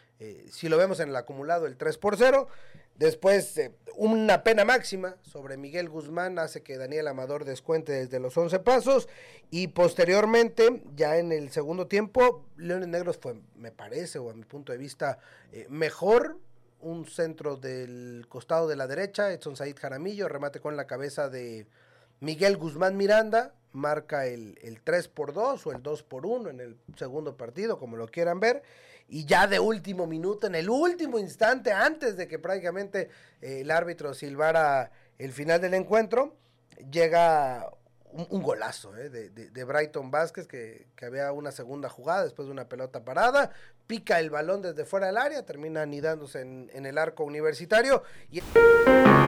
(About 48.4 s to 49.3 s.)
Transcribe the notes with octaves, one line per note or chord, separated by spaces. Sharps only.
A#4
C4
C#2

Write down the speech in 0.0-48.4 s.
eh, si lo vemos en el acumulado el 3 por 0, después eh, una pena máxima sobre Miguel Guzmán hace que Daniel Amador descuente desde los 11 pasos. Y posteriormente ya en el segundo tiempo Leones Negros fue, me parece, o a mi punto de vista, eh, mejor, un centro del costado de la derecha, Edson Said Jaramillo, remate con la cabeza de Miguel Guzmán Miranda, marca el, el 3 por 2 o el 2 por 1 en el segundo partido, como lo quieran ver. Y ya de último minuto, en el último instante, antes de que prácticamente eh, el árbitro silbara el final del encuentro, llega un, golazo eh, de, de, Brighton Vázquez, que, que, había una segunda jugada después de una pelota parada, pica el balón desde fuera del área, termina anidándose en, en el arco universitario, y